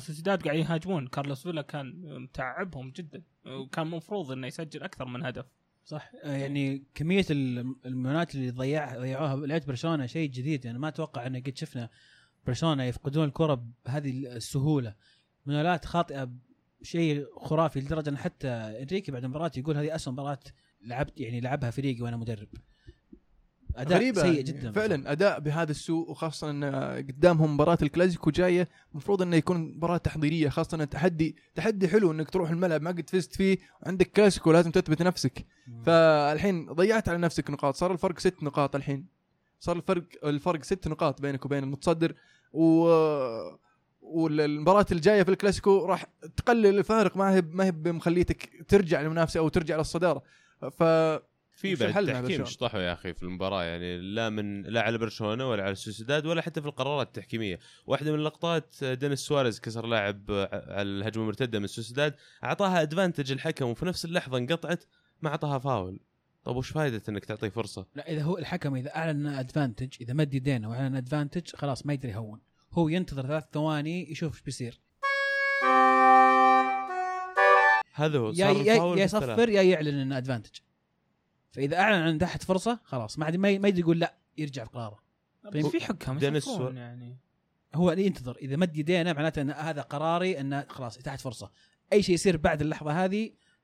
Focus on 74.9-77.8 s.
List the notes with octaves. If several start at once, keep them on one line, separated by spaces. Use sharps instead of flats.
C#5 C#6
C4 G4 G5
F#4
G4 B4 C#5 D5
G5 A5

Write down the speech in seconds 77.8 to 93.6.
هذا هو يا يا. يصفر يا يعلن إنه ادفانتج فإذا أعلن عن تحت فرصة خلاص ما ما يقدر يقول لا. يرجع في قراره. بس في سوا- يعني. هو اللي ينتظر. إذا مد يدينا معناته إن هذا قراري انه خلاص تحت فرصة. أي شيء يصير بعد اللحظة هذه